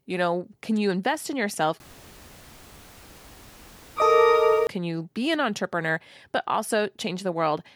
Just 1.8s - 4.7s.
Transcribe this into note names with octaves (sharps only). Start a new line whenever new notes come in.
A4 A#4 D#5 D6 D#6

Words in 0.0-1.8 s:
You know, can you invest in yourself?